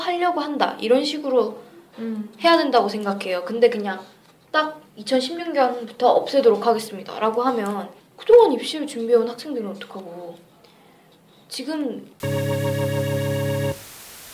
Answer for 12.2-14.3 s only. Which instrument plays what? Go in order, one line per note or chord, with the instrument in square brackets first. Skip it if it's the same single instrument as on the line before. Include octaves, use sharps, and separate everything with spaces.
[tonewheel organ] G#2 C#3 C#5 A#5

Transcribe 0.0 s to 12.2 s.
하려고 한다. 이런 식으로 음. 해야 된다고 생각해요. 근데 그냥 딱 2016년부터 없애도록 하겠습니다. 라고 하면 그동안 입시를 준비해온 학생들은 어떡하고 지금